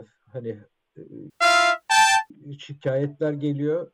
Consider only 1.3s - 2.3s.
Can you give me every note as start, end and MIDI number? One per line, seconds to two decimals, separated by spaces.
1.41 1.71 64
1.41 1.71 65
1.41 1.71 76
1.41 1.71 77
1.90 2.15 79
1.90 2.15 81